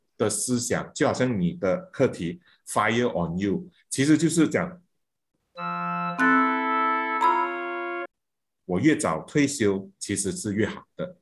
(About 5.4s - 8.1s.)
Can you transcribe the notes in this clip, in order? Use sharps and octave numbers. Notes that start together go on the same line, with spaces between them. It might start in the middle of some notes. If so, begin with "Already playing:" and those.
F3 E6
C4 E4 A4 F#6 A6
F4 C#5 A#5 B5 E6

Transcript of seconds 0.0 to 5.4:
的思想就好像你的课题 Fire on You。其实就是讲，